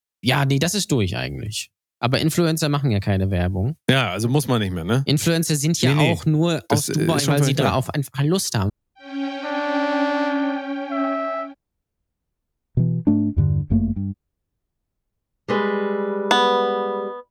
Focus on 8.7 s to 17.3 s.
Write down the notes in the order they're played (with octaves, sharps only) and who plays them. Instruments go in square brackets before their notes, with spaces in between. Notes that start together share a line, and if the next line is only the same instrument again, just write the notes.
[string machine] C#4 G5
[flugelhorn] D4
E5
[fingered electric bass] B2 E3
G#2 A3 D4
E2 G2 D3
G1 F#2 A3 A#3
G2
[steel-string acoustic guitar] G3 G#3 B4
[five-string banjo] B3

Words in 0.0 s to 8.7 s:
ja, nee, das ist durch eigentlich. Aber Influencer machen ja keine Werbung. ja, also muss man nicht mehr, ne? Influencer sind ja Nee, nee. auch nur Das, aus äh, Dubai, ist weil sie darauf einfach Lust haben.